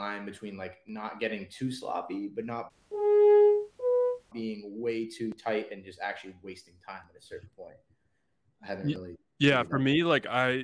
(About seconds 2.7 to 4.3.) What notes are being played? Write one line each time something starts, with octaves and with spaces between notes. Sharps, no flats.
G#4
B4